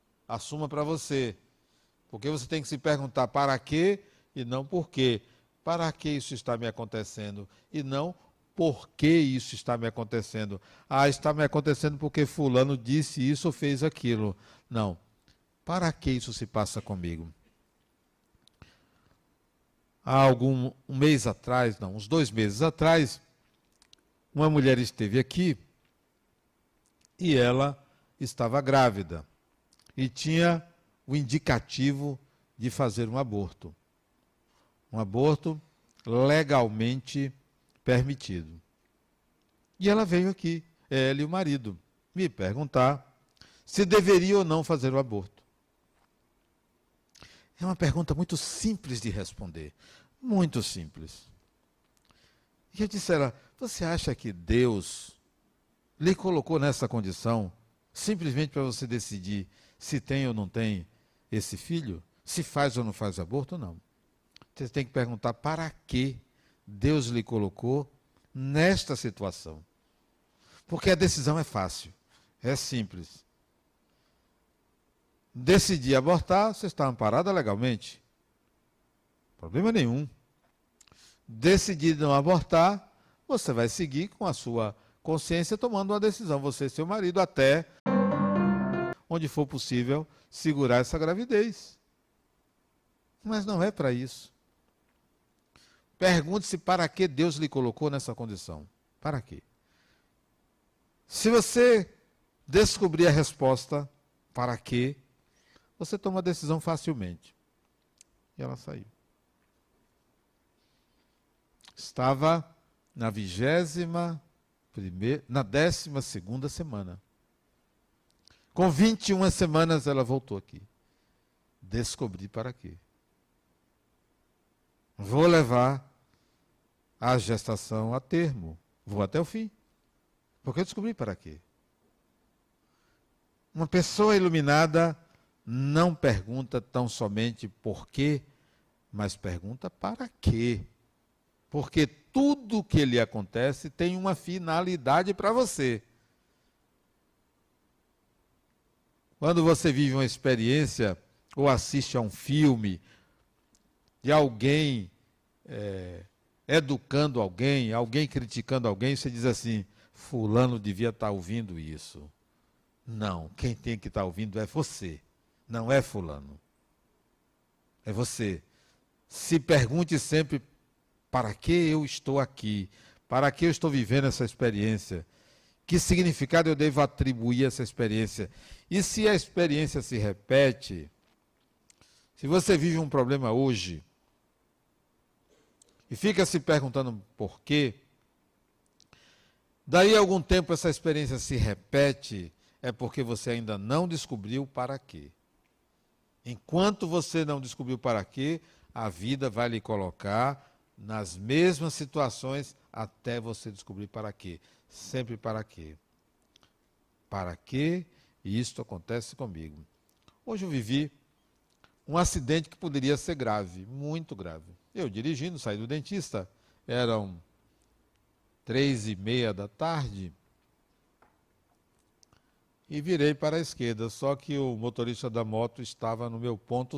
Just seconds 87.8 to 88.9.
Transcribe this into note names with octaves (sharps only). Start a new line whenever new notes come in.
G2 C4
G2 D4
C2 F4
C3
F4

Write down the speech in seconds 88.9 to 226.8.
onde for possível, segurar essa gravidez. Mas não é para isso. Pergunte-se para que Deus lhe colocou nessa condição. Para quê? Se você descobrir a resposta, para quê, você toma a decisão facilmente. E ela saiu. Estava na vigésima primeira, na décima segunda semana. Com 21 semanas ela voltou aqui. Descobri para quê. Vou levar a gestação a termo. Vou até o fim. Porque eu descobri para quê. Uma pessoa iluminada não pergunta tão somente por quê, mas pergunta para quê. Porque tudo que lhe acontece tem uma finalidade para você. Quando você vive uma experiência ou assiste a um filme de alguém é, educando alguém, alguém criticando alguém, você diz assim: Fulano devia estar tá ouvindo isso. Não, quem tem que estar tá ouvindo é você, não é Fulano. É você. Se pergunte sempre: para que eu estou aqui? Para que eu estou vivendo essa experiência? Que significado eu devo atribuir a essa experiência? E se a experiência se repete, se você vive um problema hoje, e fica se perguntando por quê, daí algum tempo essa experiência se repete, é porque você ainda não descobriu para quê. Enquanto você não descobriu para quê, a vida vai lhe colocar nas mesmas situações até você descobrir para quê. Sempre para quê. Para quê isto acontece comigo. Hoje eu vivi um acidente que poderia ser grave, muito grave. Eu dirigindo, saí do dentista, eram três e meia da tarde, e virei para a esquerda, só que o motorista da moto estava no meu ponto